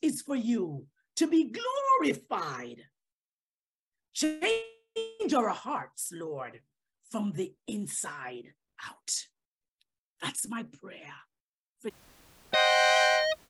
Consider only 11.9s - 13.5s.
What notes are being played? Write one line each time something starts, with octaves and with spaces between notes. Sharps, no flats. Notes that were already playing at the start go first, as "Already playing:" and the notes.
C5 D#5 F#5 G5